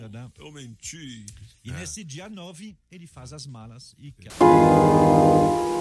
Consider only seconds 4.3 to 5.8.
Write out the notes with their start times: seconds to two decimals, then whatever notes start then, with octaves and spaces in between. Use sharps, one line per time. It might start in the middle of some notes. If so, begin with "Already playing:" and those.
4.41 E2 G2 D#3 F4 G#4 B4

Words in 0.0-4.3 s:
Eu, né? eu menti. E É. nesse dia 9, ele faz as malas e,